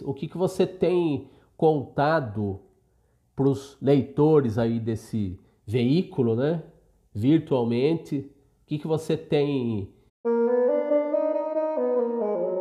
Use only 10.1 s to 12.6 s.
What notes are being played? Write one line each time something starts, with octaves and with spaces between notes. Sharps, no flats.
A#3
B3
D4
D4
D#4
D#4
D#4
B3
B3
A#3
G#3
F3
F#3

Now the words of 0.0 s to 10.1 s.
O que, que você tem contado para os leitores aí desse veículo, né? Virtualmente, o que, que você tem